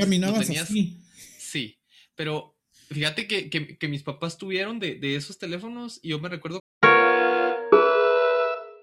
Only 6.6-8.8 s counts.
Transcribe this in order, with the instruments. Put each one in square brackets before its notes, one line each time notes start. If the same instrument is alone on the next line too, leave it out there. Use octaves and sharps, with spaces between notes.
[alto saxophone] B3 [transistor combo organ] F4 [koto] A#4 C#5
[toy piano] G#4 [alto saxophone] B4 [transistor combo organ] E5